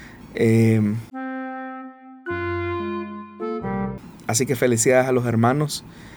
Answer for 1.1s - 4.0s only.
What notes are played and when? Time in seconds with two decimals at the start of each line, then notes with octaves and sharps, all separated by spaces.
1.12 C4
2.26 F#2 F4 F#6
2.80 G#3
3.40 A#3 F4 A4
3.61 A#1 C3 G3 A#4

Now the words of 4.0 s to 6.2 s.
así que felicidades a los hermanos